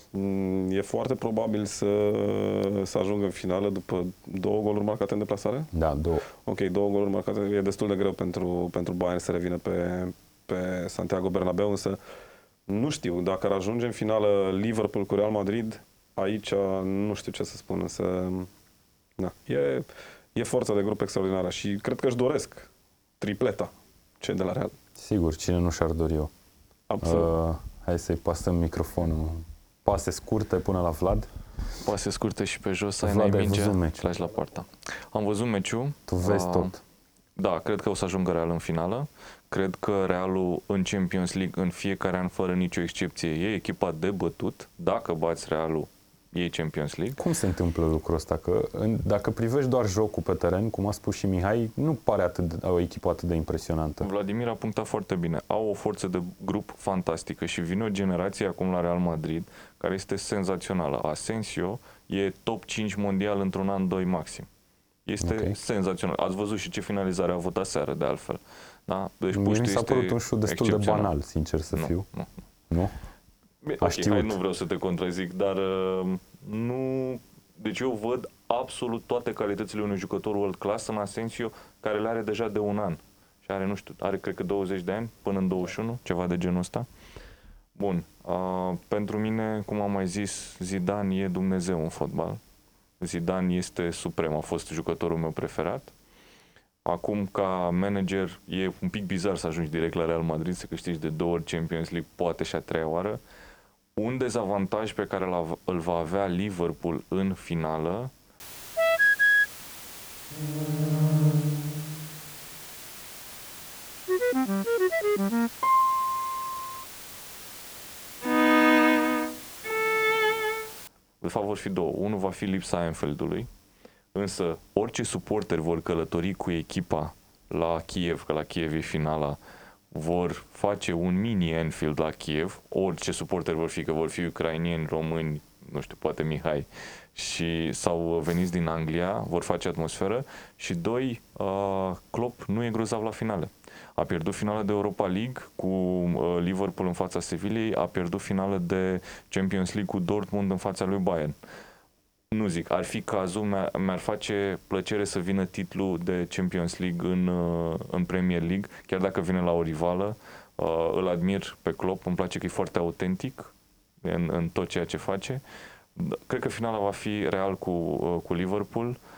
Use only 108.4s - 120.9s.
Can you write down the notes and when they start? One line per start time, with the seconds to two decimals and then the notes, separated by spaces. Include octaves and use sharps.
108.77 E5
108.99 G#6
109.19 G#6
110.32 D3 D#3
114.08 F#4
114.20 B4
114.34 C4
114.47 G3
114.65 A#4
114.79 F#4
114.91 E5
115.03 G#4
115.18 G3
115.31 A#3
115.63 C6
118.26 B3 D#4
119.68 A4